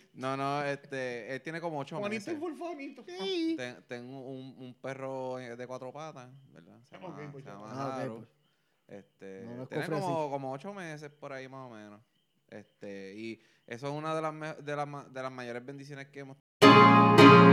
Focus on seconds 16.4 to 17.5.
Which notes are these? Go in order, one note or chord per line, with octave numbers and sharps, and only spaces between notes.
A#2 F3 G#3 C#4 G#4
A#2 F3 G#3 C#4 G#4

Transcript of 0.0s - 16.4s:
No, no, este, él tiene como ocho Juanito y meses. Fulfanito. Sí. Ten- tengo un, un perro de cuatro patas, ¿verdad? Se Ah, llama, ok, pues se llama Ah, ok, Haru. pues. Este, No, tiene como, como ocho meses por ahí más o menos. Este, y eso es una de las, de las, de las mayores bendiciones que hemos